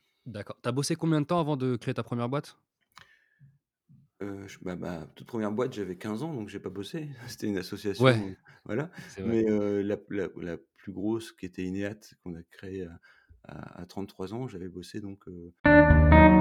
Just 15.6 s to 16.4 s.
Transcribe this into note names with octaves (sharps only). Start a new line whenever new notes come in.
D#2 D4
D#2
F#3 D#4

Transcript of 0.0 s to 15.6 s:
D'accord. Tu as bossé combien de temps avant de créer ta première boîte? Heu, j bah, ma toute 1re boîte, j'avais 15 ans, donc j'ai pas bossé. C'était une Ouais, association, heu, voilà, mais la p la la plus grosse qui était Ineat, qu'on a créée à à à 33 ans, j'avais bossé donc